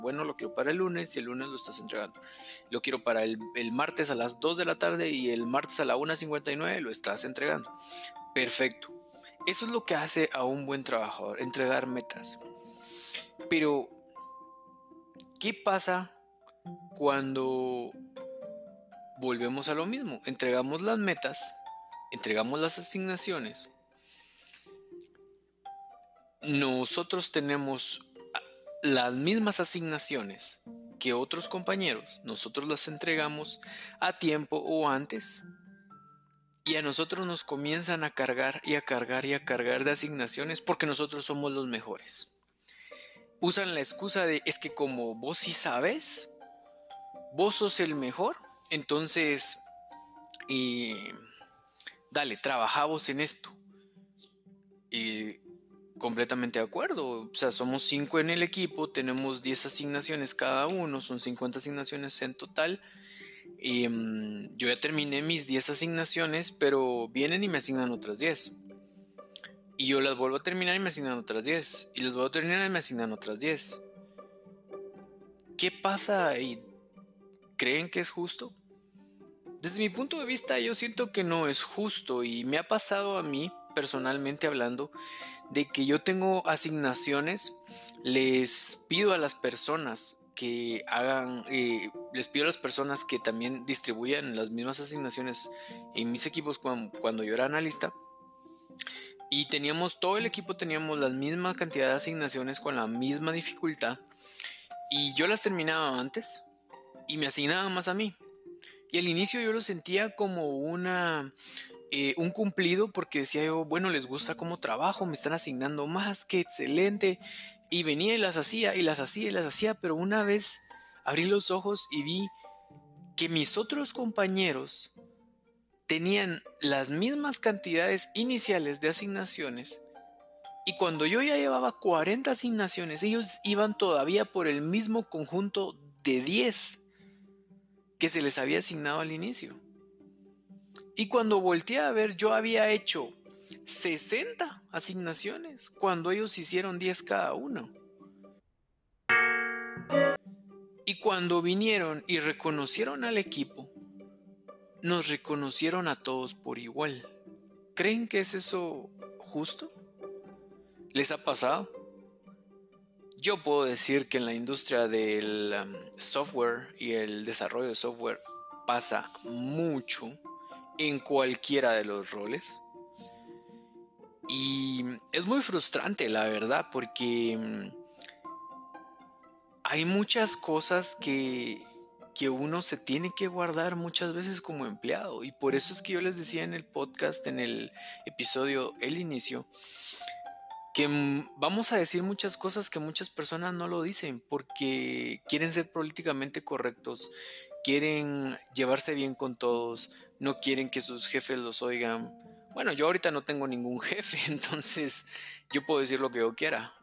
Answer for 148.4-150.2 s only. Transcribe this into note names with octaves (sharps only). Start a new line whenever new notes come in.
A#3 F#4 A4
E2 C#4 D5